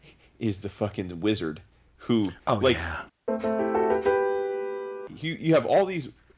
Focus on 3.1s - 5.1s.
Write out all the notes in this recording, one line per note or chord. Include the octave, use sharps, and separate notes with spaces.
A3 C4
A3 C4
E4 G4
F#4 A4
G4 B4
G4 B4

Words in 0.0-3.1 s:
is the fucking wizard who Oh, like yeah.